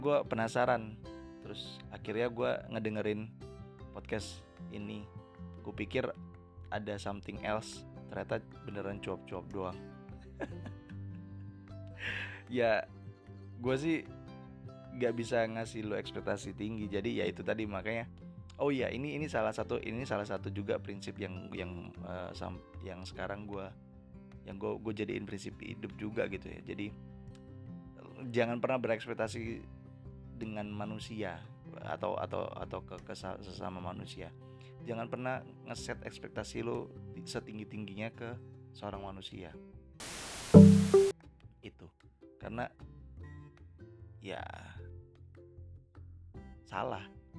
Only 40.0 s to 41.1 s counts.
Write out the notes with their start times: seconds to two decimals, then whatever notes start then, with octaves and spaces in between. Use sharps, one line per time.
40.54 G2 E3 G3 A4
40.94 G4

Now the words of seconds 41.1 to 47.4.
Itu. Karena ya salah